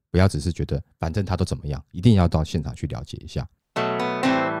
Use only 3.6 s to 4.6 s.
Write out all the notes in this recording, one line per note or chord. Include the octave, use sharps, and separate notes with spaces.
B2 F#3 A3
B3
A2 E3 G3 C4